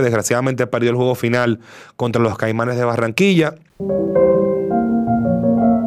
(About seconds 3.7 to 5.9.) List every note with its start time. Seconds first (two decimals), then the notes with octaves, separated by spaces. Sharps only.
3.80 G3
3.89 C#5
3.98 E3
4.15 G3 C5
4.34 G3
4.52 E3
4.71 A#3 F5
4.89 A#3
5.07 A#2 F5
5.25 F3 C#5
5.43 A#3 C#5
5.57 F5
5.61 A#3 E5